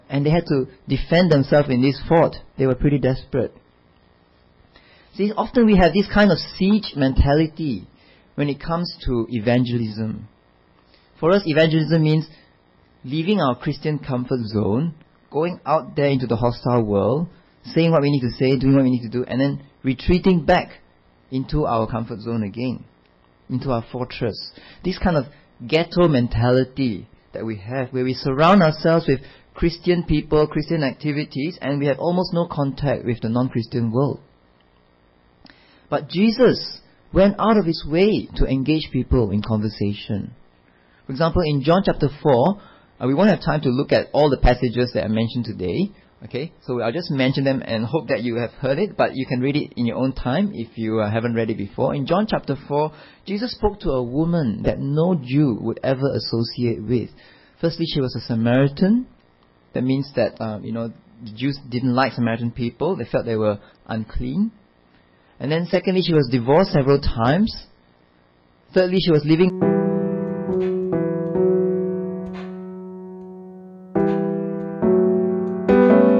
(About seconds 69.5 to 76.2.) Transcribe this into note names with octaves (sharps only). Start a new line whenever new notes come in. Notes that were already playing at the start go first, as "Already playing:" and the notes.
Already playing: F#3
E3 G3
F#3
E3
F#3
E3 G3
F#3 A3
G3 B3
A3 C#4